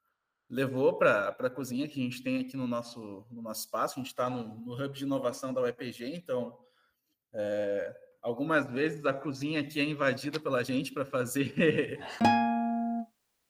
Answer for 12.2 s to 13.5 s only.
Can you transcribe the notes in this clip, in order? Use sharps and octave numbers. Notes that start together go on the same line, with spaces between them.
A#3 G#5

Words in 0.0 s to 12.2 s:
Levou para a cozinha que a gente tem aqui no nosso, no nosso espaço. A gente está no, no, hub de inovação da UEPG, então é, algumas vezes a cozinha aqui é invadida pela gente para fazer